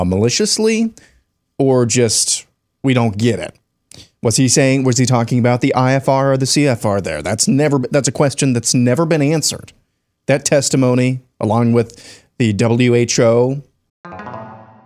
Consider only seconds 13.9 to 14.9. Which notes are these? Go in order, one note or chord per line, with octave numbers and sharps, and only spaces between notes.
F3
F#2
G#3
B2
A2